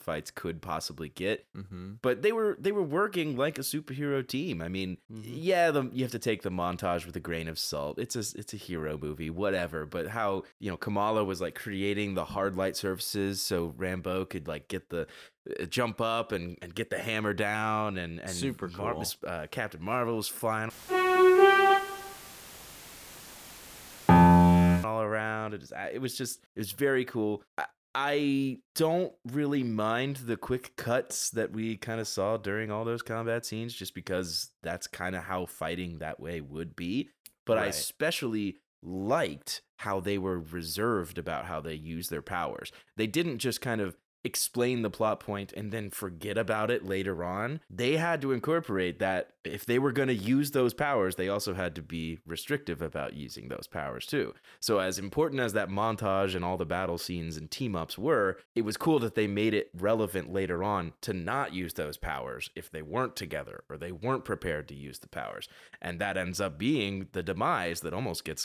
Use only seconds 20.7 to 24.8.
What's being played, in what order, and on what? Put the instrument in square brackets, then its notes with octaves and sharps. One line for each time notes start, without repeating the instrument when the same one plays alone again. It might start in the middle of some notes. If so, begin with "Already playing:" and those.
[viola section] F#4
G4
[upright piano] F2